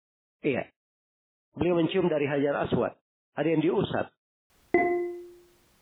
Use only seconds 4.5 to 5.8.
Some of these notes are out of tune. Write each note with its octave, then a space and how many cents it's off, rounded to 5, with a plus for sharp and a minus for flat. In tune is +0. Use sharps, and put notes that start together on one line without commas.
F4 +10